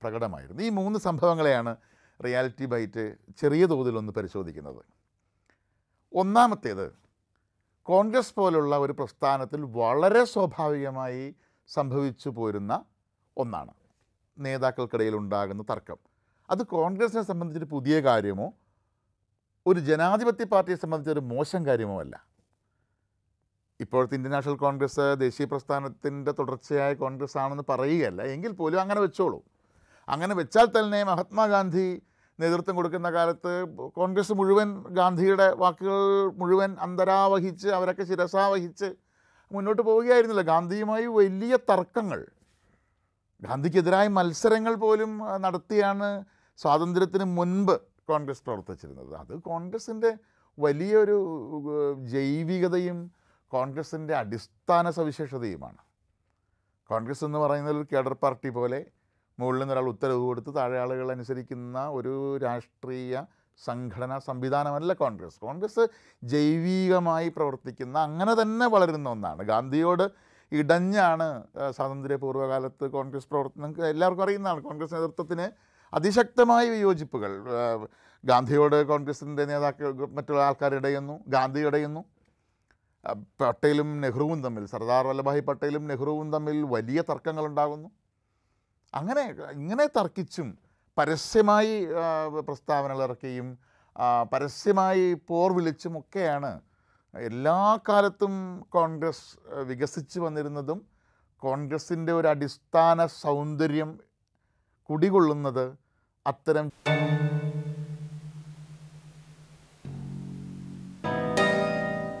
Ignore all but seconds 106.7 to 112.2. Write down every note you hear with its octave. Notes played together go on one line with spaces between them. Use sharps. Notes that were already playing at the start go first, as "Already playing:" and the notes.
D3 D#3 F#5 A5
F#1
A1 C3 B3 D#4 E4
G3 D#5 F5